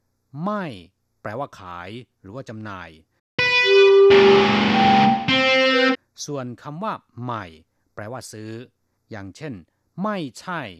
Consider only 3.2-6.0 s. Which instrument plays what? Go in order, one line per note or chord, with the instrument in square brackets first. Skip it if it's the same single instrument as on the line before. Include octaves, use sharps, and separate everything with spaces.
[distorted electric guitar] B4
[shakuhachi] G4
[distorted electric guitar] C#2 A#2
[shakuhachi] G5
[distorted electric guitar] C4 [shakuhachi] C5
[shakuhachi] B4